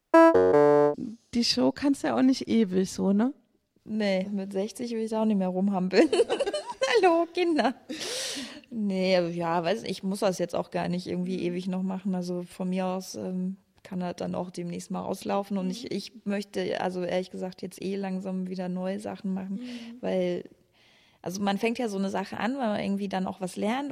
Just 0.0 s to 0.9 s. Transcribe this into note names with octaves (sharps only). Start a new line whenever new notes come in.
E4
F#2
D3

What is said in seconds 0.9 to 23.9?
Die Show kannst du ja auch nicht ewig so, ne? Nee, mit 60 will ich da auch nicht mehr rumhampeln. Hallo, Kinder. Nee, ja, weiß ich muss das jetzt auch gar nicht irgendwie ewig noch machen. Also von mir aus ähm, kann das dann auch demnächst mal auslaufen. Und ich, ich möchte, also ehrlich gesagt, jetzt eh langsam wieder neue Sachen machen, mhm. weil also man fängt ja so eine Sache an, weil man irgendwie dann auch was lernt